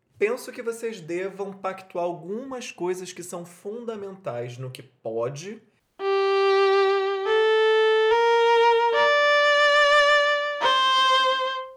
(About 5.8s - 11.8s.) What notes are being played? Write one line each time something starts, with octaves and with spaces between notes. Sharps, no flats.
G4
A4
A#4
D5
C5